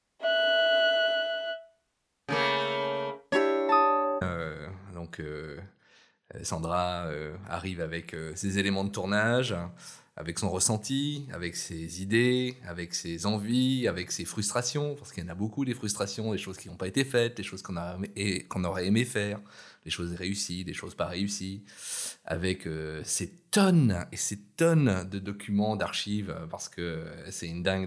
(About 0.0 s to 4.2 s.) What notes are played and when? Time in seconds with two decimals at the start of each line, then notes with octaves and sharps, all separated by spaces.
0.22 E5 F#6
2.29 C#3 A3 A#3
3.32 D4 E4 G4 C#5
3.69 A5 D#6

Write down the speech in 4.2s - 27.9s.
Euh, donc, euh, Sandra arrive avec ses éléments de tournage, avec son ressenti, avec ses idées, avec ses envies, avec ses frustrations, parce qu'il y en a beaucoup des frustrations, des choses qui n'ont pas été faites, des choses qu'on qu'on aurait aimé faire, des choses réussies, des choses pas réussies, avec euh, ces tonnes et ces tonnes de documents, d'archives, parce que c'est une dingue